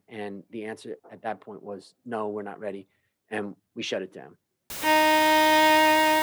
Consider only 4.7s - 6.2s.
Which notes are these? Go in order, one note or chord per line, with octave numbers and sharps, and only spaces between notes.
D#4